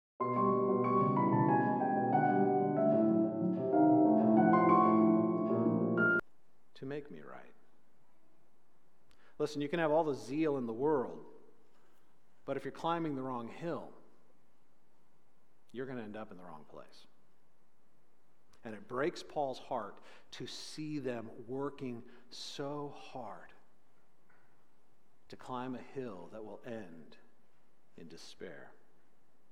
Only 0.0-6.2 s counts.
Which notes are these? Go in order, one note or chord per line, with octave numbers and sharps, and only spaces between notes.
B2 C6
G3 C#6
G3
B2
G3 C#6
C#3
E3 B5
C#3 A5
B2 G#5
G#3
G#3 G5
B2
D3 F#5
G3
G3
D3
A3 E5
A2
F#3
A2
F#3
C3
D#3 F5
C3
A3
A2
F3 F#5
A2 C6
A3 C#6
A2
F3
A2
A3
A#2
F3
A#2
G#3 F6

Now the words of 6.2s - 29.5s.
to make me right. Listen, you can have all the zeal in the world, but if you're climbing the wrong hill, you're going to end up in the wrong place. And it breaks Paul's heart to see them working so hard to climb a hill that will end in despair.